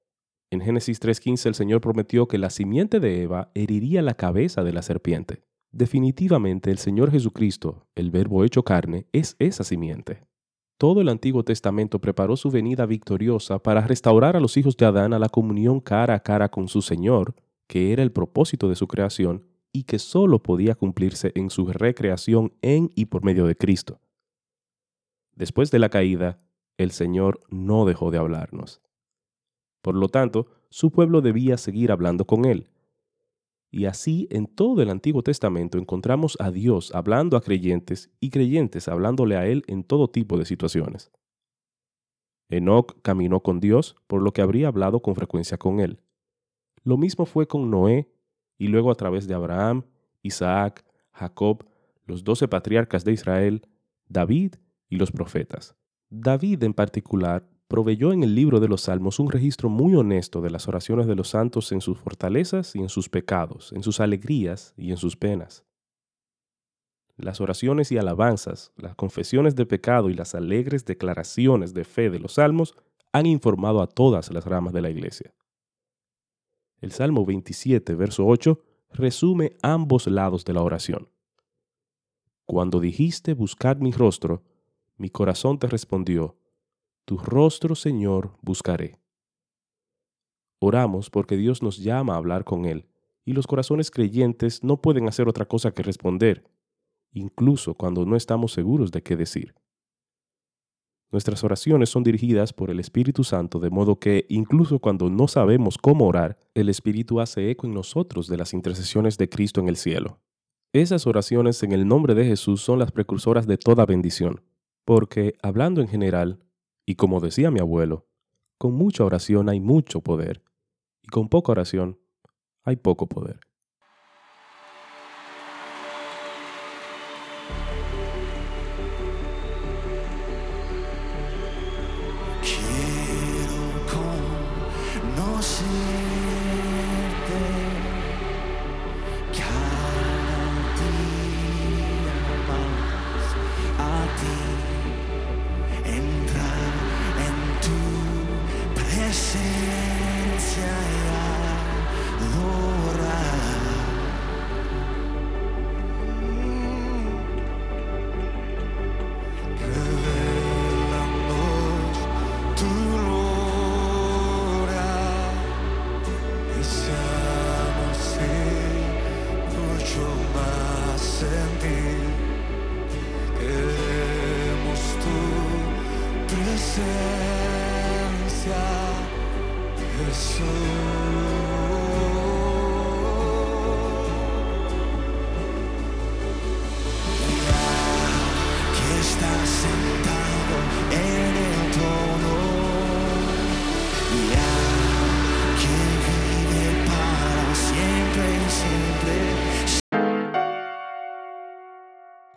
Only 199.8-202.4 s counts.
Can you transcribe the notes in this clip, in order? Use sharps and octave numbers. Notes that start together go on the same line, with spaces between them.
D#3 G#3 B3 A4 F5 G6
F#4 D5 F5 F#5